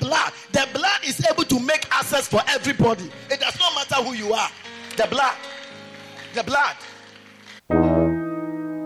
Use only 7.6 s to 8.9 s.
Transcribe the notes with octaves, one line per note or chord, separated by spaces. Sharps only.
E2 D#4
E3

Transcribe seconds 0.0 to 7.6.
blood. The blood is able to make access for everybody. It does not matter who you are. The blood. The blood.